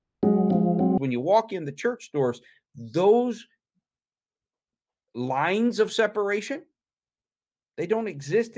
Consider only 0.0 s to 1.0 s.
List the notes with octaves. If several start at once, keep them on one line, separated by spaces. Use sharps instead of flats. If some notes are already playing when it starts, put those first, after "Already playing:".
F#3 G#3
F3 G#3
F#3 C4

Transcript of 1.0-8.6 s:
when you walk in the church doors, those lines of separation they don't exist